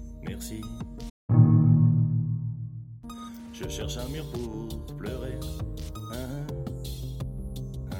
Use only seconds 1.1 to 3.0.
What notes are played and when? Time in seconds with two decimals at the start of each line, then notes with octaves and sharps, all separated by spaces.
1.29 A1 A#2 D#3